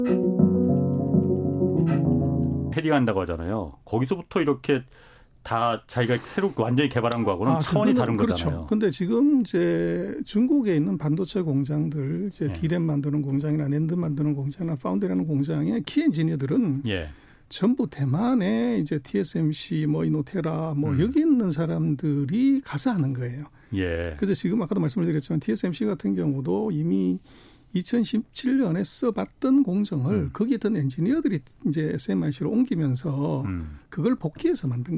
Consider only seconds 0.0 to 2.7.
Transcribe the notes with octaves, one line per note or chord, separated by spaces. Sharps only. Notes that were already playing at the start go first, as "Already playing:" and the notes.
Already playing: B3
F#3
F#3
F#2
B3
C#3
B3
C#3
F#2
F#3
C#3
F#3
E3
C#3
E2
C#3
E2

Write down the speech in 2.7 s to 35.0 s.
헤딩한다고 하잖아요. 거기서부터 이렇게 다 자기가 새로 완전히 개발한 거하고는 아, 차원이 다른 그렇죠. 거잖아요. 근데 지금 이제 중국에 있는 반도체 공장들, 이제 네. 디램 만드는 공장이나 낸드 만드는 공장이나 foundry라는 공장의 키 엔지니어들은 예. 전부 대만에 이제 TSMC 뭐 이노테라 뭐 음. 여기 있는 사람들이 가서 하는 거예요. 예. 그래서 지금 아까도 말씀을 드렸지만 TSMC 같은 경우도 이미 2017년에 써봤던 공정을 음. 거기 있던 엔지니어들이 이제 SMIC로 옮기면서 음. 그걸 복귀해서 만든